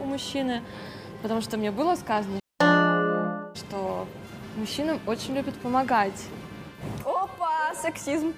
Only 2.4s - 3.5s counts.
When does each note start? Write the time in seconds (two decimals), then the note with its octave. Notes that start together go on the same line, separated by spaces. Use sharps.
2.60 F3 G#3 D4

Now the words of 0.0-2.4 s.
у мужчины. Потому что мне было сказано,